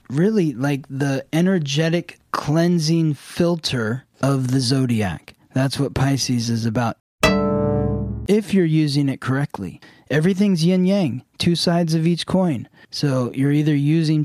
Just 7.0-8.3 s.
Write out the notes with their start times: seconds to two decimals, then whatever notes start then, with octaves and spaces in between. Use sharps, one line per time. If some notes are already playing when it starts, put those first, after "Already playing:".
7.23 C#2 A2 D3 G3 G#3 E5